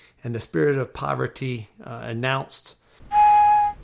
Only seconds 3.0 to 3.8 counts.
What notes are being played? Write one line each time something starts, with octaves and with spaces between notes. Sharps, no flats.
G#5